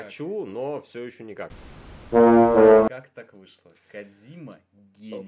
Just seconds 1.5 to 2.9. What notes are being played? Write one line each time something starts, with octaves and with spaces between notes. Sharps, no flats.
A#2
A2